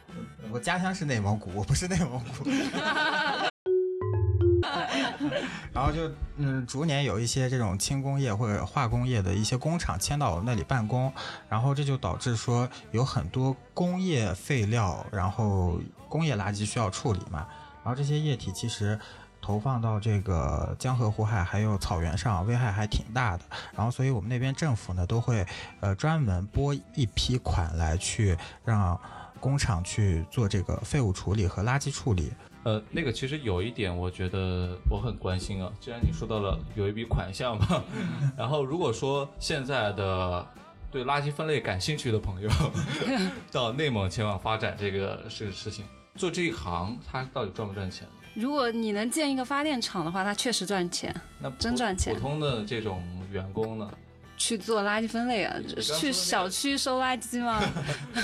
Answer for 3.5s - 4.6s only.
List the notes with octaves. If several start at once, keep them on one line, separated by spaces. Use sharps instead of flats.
F#4
G#2
F2
F4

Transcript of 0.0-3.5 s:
我家乡是内蒙古，我不是内蒙古。